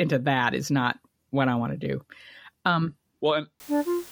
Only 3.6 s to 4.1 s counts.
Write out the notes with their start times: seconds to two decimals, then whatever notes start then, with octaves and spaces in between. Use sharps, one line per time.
3.68 D4
3.86 F4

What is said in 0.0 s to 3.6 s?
into that is not what i want to do um, well and